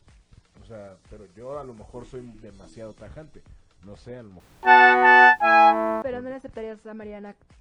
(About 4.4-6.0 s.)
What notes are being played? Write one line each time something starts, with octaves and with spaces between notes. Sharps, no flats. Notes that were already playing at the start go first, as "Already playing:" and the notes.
B3 F#4 F#5 A5
F#5 A5
A3 E4 E5 G#5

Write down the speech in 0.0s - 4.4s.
O sea, pero yo a lo mejor soy demasiado tajante. No sé, a lo mejor.